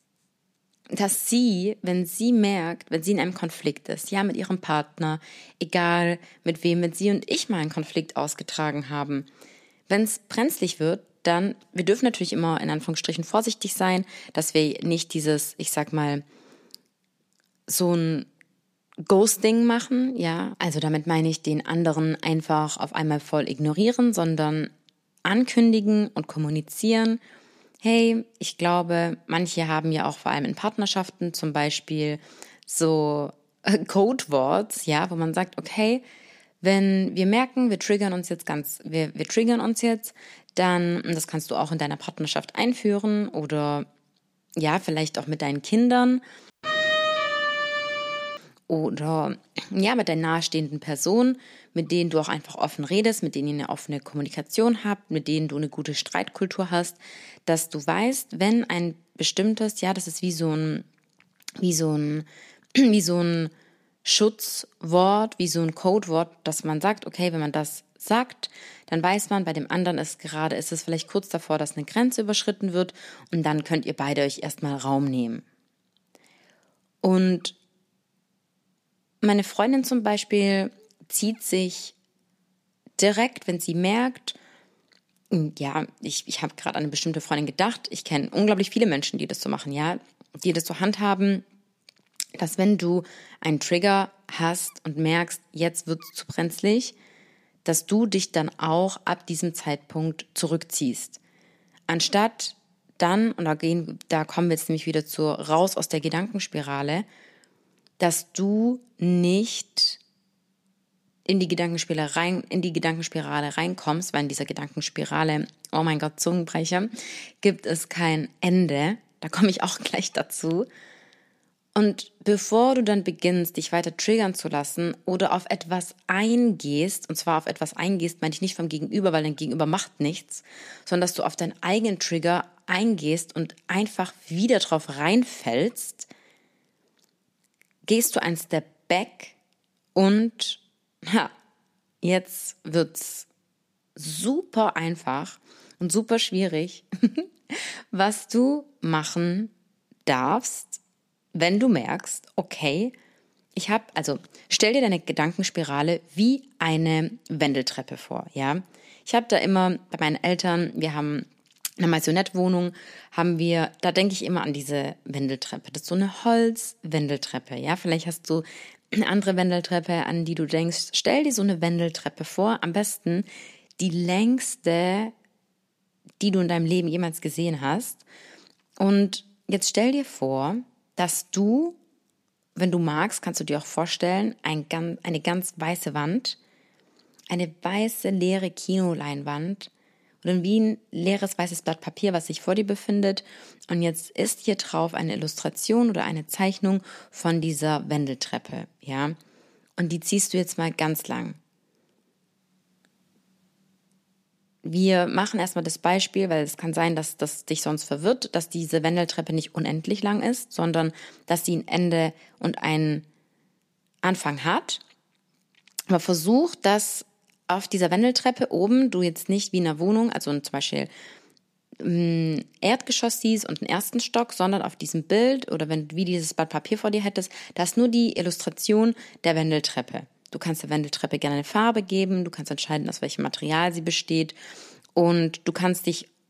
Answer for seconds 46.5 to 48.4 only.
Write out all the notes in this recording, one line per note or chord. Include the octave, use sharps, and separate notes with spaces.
D#5
D5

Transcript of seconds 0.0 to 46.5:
dass sie, wenn sie merkt, wenn sie in einem Konflikt ist, ja, mit ihrem Partner, egal mit wem, mit sie und ich mal einen Konflikt ausgetragen haben, wenn es brenzlig wird, dann, wir dürfen natürlich immer in Anführungsstrichen vorsichtig sein, dass wir nicht dieses, ich sag mal, so ein Ghosting machen, ja. Also damit meine ich den anderen einfach auf einmal voll ignorieren, sondern ankündigen und kommunizieren. Hey, ich glaube, manche haben ja auch vor allem in Partnerschaften zum Beispiel so Codewords, ja, wo man sagt, okay, wenn wir merken, wir triggern uns jetzt ganz, wir, wir triggern uns jetzt, dann, das kannst du auch in deiner Partnerschaft einführen oder ja, vielleicht auch mit deinen Kindern